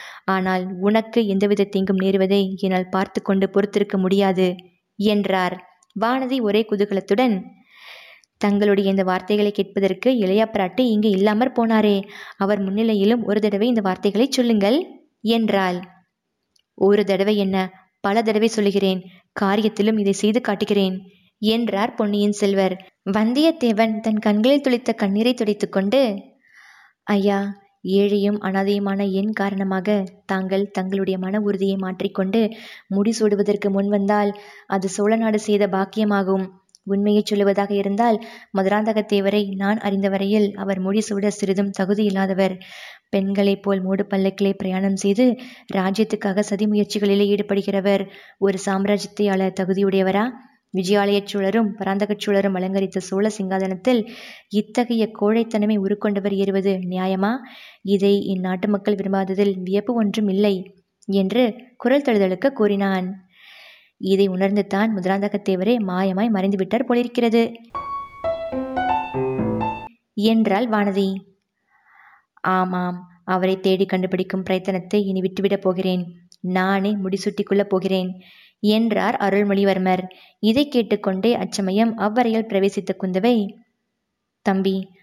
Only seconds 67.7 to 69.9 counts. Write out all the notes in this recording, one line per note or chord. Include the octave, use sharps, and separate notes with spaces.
C#6
E5
C4
F#5
A5
C3
A1
A5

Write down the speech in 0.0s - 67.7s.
ஆனால் உனக்கு எந்தவித தீங்கும் நேருவதை என்னால் பார்த்து கொண்டு பொறுத்திருக்க முடியாது என்றார். வானதி ஒரே குதூகலத்துடன் தங்களுடைய இந்த வார்த்தைகளை கேட்பதற்கு இளையா பிராட்டி இங்கு இல்லாமற் போனாரே. அவர் முன்னிலையிலும் ஒரு தடவை இந்த வார்த்தைகளை சொல்லுங்கள் என்றாள். ஒரு தடவை என்ன? பல தடவை சொல்லுகிறேன் காரியத்திலும் இதை செய்து காட்டுகிறேன் என்றார் பொன்னியின் செல்வர். வந்தியத்தேவன் தன் கண்களில் துளித்த கண்ணீரை துடைத்துக்கொண்டு ஐயா ஏழையும் அனாதையுமான என் காரணமாக தாங்கள் தங்களுடைய மன உறுதியை மாற்றிக்கொண்டு முடிசூடுவதற்கு முன்வந்தால் அது சோழ நாடு செய்த பாக்கியமாகும். உண்மையை சொல்லுவதாக இருந்தால் மதுராந்தகத்தேவரை நான் அறிந்த வரையில் அவர் முடிசூட சிறிதும் தகுதி இல்லாதவர் பெண்களைப் போல் மூடு பல்லக்கிலே பிரயாணம் செய்து ராஜ்யத்துக்காக சதி முயற்சிகளிலே ஈடுபடுகிறவர் ஒரு சாம்ராஜ்யத்தை ஆள தகுதியுடையவரா? விஜயாலயச் சூழரும் பராந்தகச் சூழரும் அலங்கரித்த சோழ சிங்காதனத்தில் இத்தகைய கோழைத்தனமை உருக்கொண்டவர் ஏறுவது நியாயமா? இதை இந்நாட்டு மக்கள் விரும்பாததில் வியப்பு ஒன்றும் இல்லை என்று குரல் தழுதழுக்க கூறினான். இதை உணர்ந்து தான் முதலாந்தகத்தேவரே மாயமாய் மறைந்துவிட்டார் போலிருக்கிறது